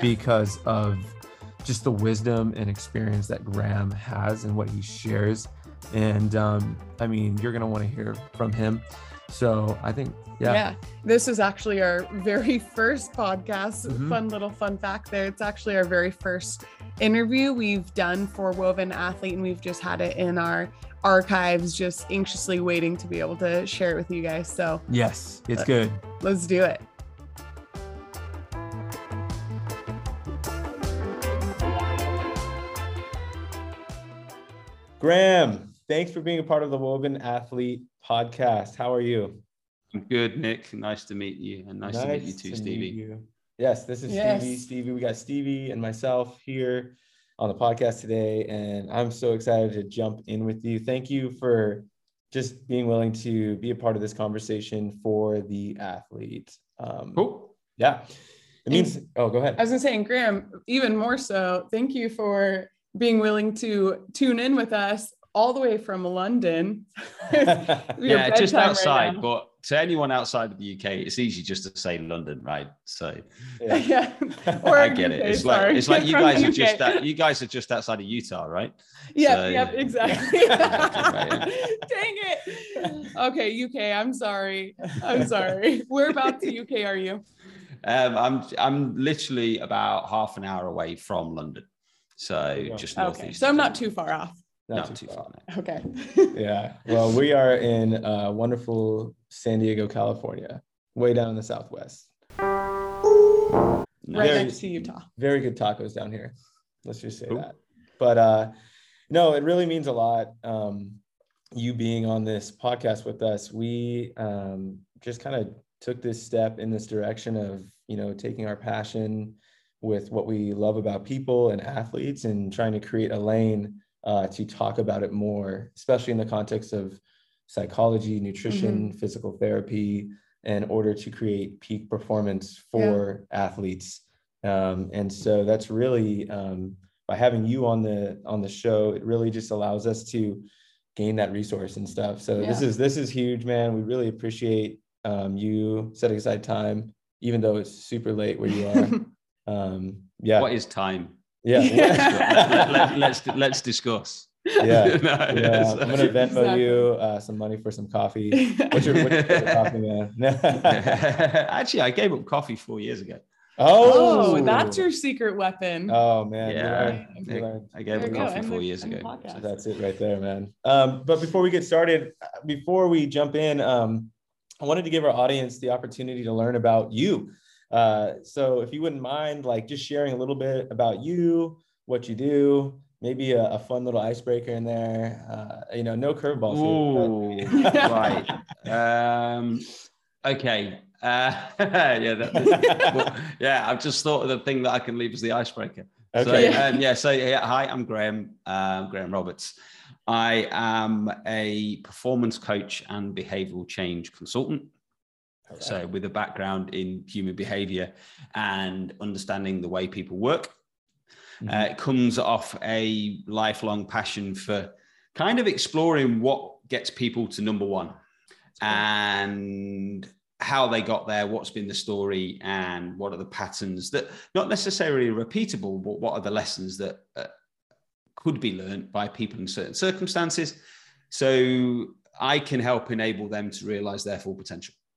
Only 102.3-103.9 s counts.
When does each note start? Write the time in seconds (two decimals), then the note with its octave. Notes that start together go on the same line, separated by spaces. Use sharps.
102.39 G3 G4
103.04 G#4 A4
103.53 C2 F2 A#2